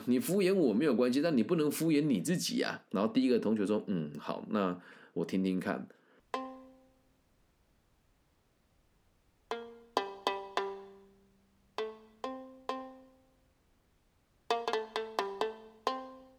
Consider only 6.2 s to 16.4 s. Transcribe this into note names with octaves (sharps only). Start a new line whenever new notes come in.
C4
A#3
G3
G3
G3
A3
C4
C4
A#3
A#3
A3
A3
G3
A3
C4